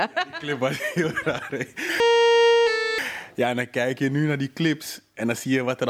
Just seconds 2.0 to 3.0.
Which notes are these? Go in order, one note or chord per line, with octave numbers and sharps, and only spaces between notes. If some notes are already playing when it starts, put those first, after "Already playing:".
Already playing: A#4
A4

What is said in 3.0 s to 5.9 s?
Ja, en dan kijk je nu naar die clips en dan zie je wat er